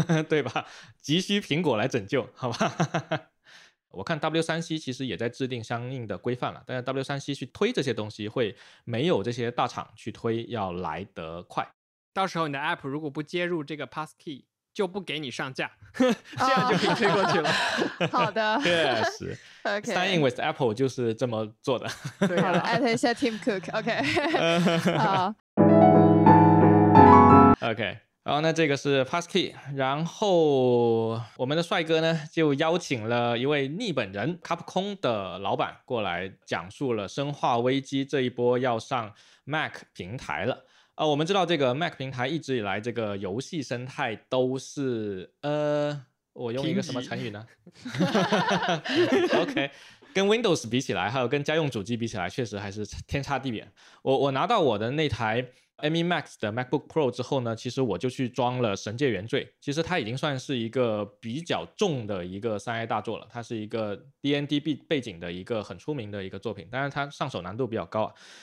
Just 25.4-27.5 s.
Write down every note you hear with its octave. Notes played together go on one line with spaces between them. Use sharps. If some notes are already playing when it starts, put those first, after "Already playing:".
G#2 E3 G#3 D5
E5
F#5
G#2 E3 G#3
G#2 E3 G#3 A5
G#2 E3 G#3
F#2 C#3 G#3 B3 A5
B5
C#6
C#3 G#3 B3 E6